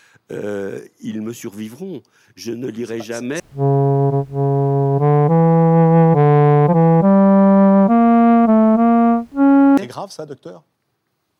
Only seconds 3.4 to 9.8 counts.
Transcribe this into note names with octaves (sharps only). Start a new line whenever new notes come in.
C#3
C#3
C#3
D3
E3
D3
F3
E3
G3
A#3
A3
A#3
C#4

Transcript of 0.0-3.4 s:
euh, ils me survivront, je ne lirai jamais.